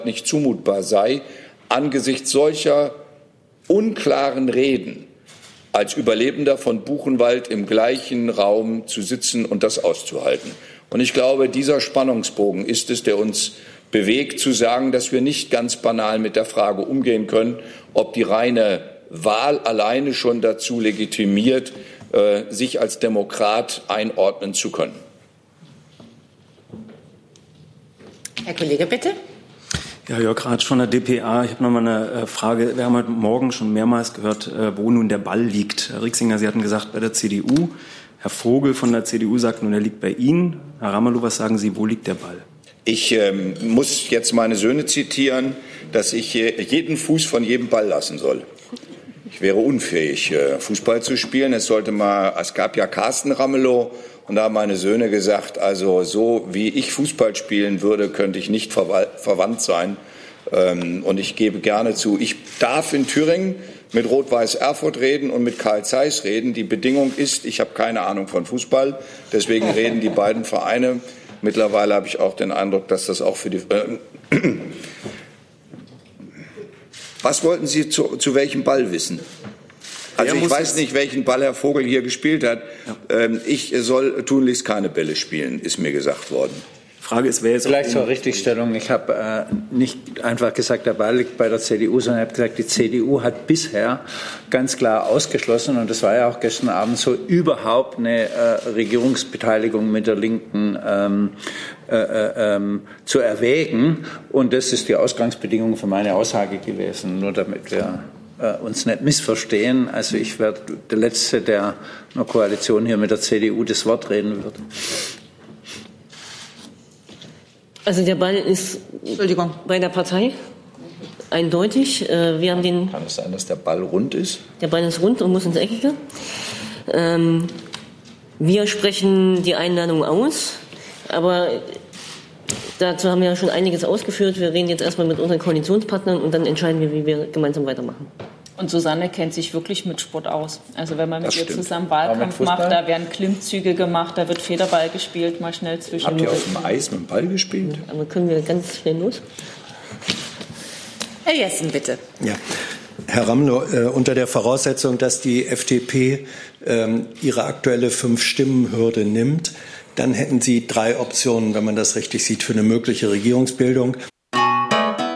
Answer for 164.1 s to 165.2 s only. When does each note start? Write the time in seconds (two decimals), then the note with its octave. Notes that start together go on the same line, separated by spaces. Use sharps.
164.33 B2 F#4 G#5
164.71 G#3 A3 B4 D5
164.98 B3 E4